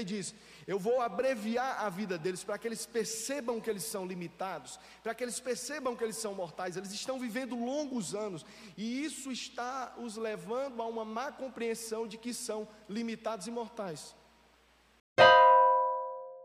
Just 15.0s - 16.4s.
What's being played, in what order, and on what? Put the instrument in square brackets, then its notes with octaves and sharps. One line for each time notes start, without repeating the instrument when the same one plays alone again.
[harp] C5 D#5 F5 B5